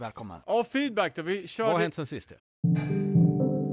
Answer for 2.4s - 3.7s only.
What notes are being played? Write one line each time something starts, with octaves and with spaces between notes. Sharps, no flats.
D3
G3
D3
C4